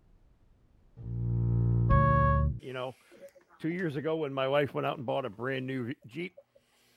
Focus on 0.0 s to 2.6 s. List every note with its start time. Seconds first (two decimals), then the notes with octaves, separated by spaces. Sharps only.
1.00 A#1
1.90 D2 C#5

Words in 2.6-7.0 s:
You know, two years ago when my wife went out and bought a brand new Jeep,